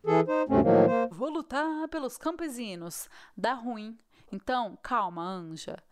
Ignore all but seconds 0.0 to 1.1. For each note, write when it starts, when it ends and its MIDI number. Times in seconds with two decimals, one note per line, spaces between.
0.06 0.20 52
0.06 0.20 68
0.06 0.20 69
0.28 0.43 63
0.28 0.43 72
0.49 0.60 38
0.49 0.60 43
0.49 0.60 48
0.49 0.60 57
0.49 0.60 60
0.49 0.60 61
0.62 0.86 45
0.62 0.86 51
0.62 0.86 53
0.62 0.86 54
0.62 0.86 58
0.87 1.04 58
0.87 1.04 72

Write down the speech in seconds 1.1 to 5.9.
vou lutar pelos campesinos", dá ruim então, calma, anja.